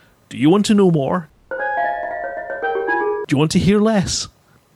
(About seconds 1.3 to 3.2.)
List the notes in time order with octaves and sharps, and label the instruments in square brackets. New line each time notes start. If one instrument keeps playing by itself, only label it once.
[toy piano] C5
[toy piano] C#5 [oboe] G#5
[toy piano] F5
D#5
D#5
F5
C#5
D#5
C#5
[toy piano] A#4 [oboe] G5
[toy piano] G4
[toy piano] F4 [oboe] G#5
[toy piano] G#4